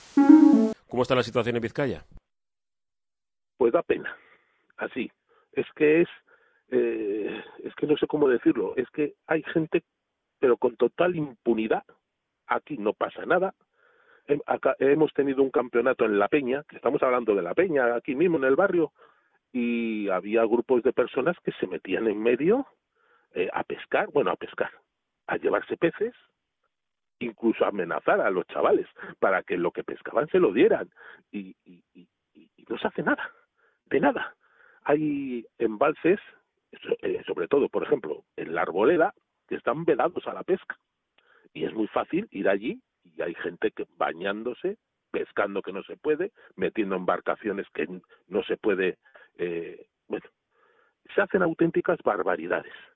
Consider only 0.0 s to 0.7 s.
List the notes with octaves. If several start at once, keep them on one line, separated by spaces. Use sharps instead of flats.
C#4
D#4
C#4
A3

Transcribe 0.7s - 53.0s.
¿Cómo está la situación en Vizcaya? Pues da pena, así. Es que es, eh, es que no sé cómo decirlo, es que hay gente, pero con total impunidad. Aquí no pasa nada, hemos tenido un campeonato en La Peña, que estamos hablando de La Peña, aquí mismo en el barrio, y había grupos de personas que se metían en medio eh, a pescar, bueno, a pescar, a llevarse peces, incluso a amenazar a los chavales para que lo que pescaban se lo dieran y, y, no se hace nada, de nada. Hay embalses, eh, sobre todo, por ejemplo, en la arboleda, que están vedados a la pesca y es muy fácil ir allí y hay gente que bañándose, pescando que no se puede, metiendo embarcaciones que no se puede, eh, bueno, se hacen auténticas barbaridades.